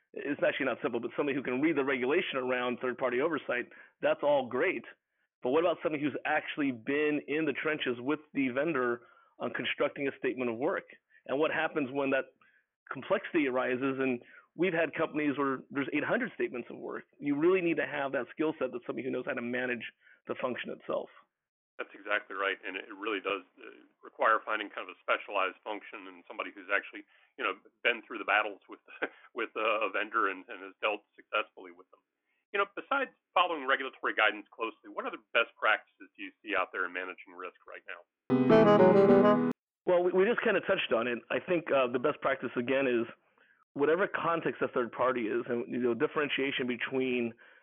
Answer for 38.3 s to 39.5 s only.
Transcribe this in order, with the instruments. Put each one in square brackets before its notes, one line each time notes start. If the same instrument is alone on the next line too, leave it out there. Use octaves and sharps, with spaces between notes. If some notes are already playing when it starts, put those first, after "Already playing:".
Already playing: [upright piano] C3 G#3 B3
[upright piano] E3 [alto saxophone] A3
[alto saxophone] G#3
[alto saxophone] F#3 [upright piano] G#3
[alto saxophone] G3
[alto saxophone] G3 [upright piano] B3
[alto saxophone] G#3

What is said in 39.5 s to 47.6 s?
Well, we, we just kind of touched on it. I think uh, the best practice again is whatever context a third party is, and you know, differentiation between